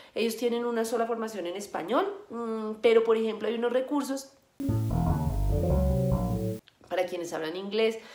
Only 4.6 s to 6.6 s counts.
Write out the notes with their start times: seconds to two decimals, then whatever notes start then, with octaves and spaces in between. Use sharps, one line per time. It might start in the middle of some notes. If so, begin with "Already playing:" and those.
Already playing: C#4
4.68 A2
4.89 E1
5.09 D#2 C#3
5.29 G1
5.49 F2 D3
5.63 F3
5.69 C#2 F#3
5.90 C3
6.11 A#1
6.30 A2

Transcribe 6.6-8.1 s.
para quienes hablan inglés,